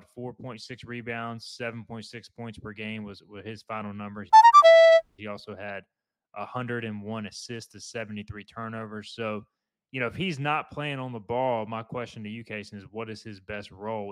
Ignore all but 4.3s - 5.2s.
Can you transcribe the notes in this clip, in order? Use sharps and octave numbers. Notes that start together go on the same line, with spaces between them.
A5
A#5
D6
E5